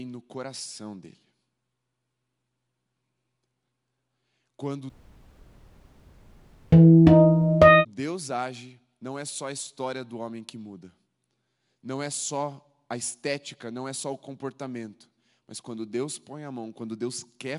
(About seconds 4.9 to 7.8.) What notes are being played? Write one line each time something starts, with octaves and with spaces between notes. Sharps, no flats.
E3
D#4
D#5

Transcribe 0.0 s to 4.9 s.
no coração dele. Quando